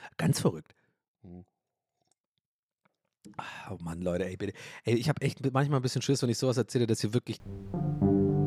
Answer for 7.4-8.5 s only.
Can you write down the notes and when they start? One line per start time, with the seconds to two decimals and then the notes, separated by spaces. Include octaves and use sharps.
7.46 G2
7.74 D3 F3
8.01 G2
8.29 D3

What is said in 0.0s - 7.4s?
Ganz verrückt. Ah, Oh Mann, Leute, ey, bitte. Ey, ich habe echt manchmal ein bisschen Schiss, wenn ich sowas erzähle, dass ihr wirklich